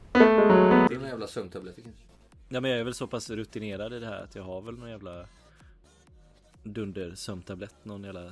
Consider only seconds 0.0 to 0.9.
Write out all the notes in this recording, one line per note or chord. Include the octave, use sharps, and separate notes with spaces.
B3
A3
G#3
F#3
B3